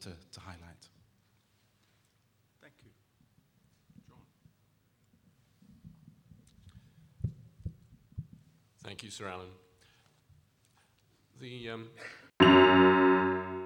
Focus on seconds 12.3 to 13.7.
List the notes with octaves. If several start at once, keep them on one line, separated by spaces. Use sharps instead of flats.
F#2 F7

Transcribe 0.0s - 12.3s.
to, to highlight. Thank you. John. Thank you, Sir Alan. The um,